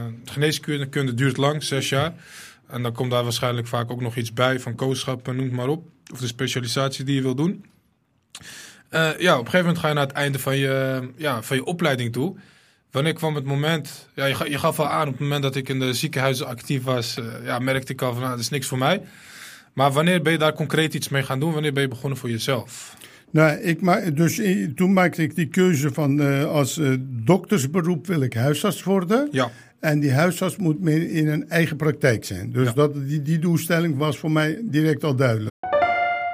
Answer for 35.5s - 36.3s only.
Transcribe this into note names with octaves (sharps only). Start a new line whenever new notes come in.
F#5
D5
F5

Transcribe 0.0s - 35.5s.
geneeskunde duurt lang, zes jaar. En dan komt daar waarschijnlijk vaak ook nog iets bij van kooschap, noem het maar op. Of de specialisatie die je wil doen. ja, op een gegeven moment ga je naar het einde van je, ja, van je opleiding toe. Wanneer kwam het moment, ja, je, je gaf al aan op het moment dat ik in de ziekenhuizen actief was, ja, merkte ik al van nou, dat is niks voor mij. Maar wanneer ben je daar concreet iets mee gaan doen? Wanneer ben je begonnen voor jezelf? Nou, ik ma dus toen maakte ik die keuze van uh, als uh, doktersberoep wil ik huisarts worden. Ja. En die huisarts moet in een eigen praktijk zijn. Dus dat, die, die doelstelling was voor mij direct al duidelijk.